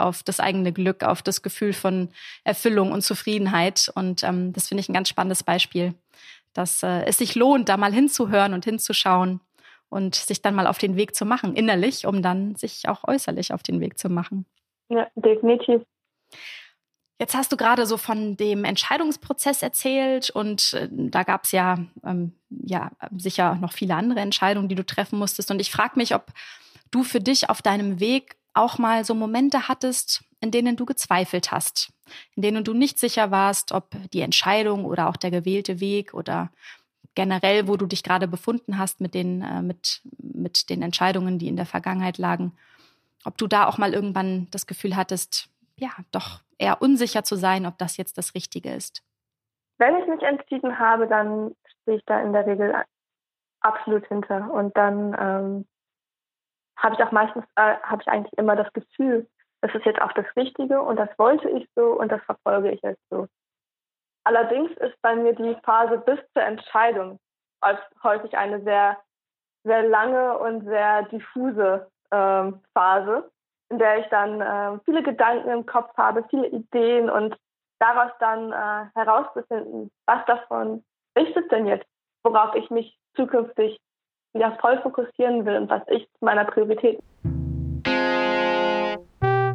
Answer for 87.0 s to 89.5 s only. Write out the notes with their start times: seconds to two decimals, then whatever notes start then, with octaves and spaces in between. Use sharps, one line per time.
87.25 D#2 C3 E3
87.87 F3 G#3 C4
89.22 B2 G4